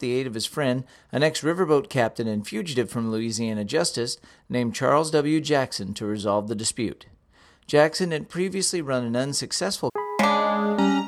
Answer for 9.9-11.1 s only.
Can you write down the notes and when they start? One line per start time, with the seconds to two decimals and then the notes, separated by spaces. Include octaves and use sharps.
9.95 G#4 B5
10.19 C#3 G#3 D4
10.78 G3 C#4 A#5